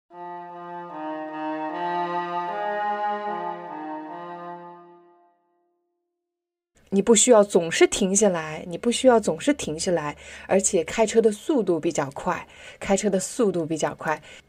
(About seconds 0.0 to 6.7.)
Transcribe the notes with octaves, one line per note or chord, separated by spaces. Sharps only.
F3
F3
D#3
D#3
F3
G#3
F3
D#3
F3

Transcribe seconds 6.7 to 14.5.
你不需要总是停下来，你不需要总是停下来，而且开车的速度比较快，开车的速度比较快，